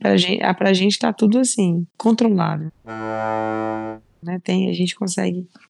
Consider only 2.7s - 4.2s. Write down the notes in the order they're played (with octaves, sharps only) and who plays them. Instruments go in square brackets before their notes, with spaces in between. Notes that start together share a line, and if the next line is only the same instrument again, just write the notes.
[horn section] A2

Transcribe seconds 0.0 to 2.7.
pra gente, ah, pra gente tá tudo assim, controlável,